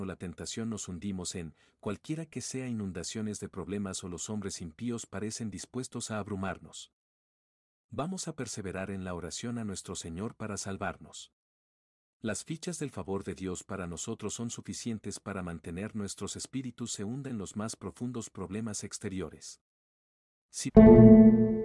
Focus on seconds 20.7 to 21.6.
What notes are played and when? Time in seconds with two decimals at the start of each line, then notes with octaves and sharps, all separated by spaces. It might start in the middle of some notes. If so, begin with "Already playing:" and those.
20.77 A3
20.86 A#2
20.96 A3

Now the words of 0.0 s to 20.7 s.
la tentación nos hundimos en, cualquiera que sea inundaciones de problemas o los hombres impíos parecen dispuestos a abrumarnos. Vamos a perseverar en la oración a nuestro Señor para salvarnos. Las fichas del favor de Dios para nosotros son suficientes para mantener nuestros espíritus se hunda en los más profundos problemas exteriores. Si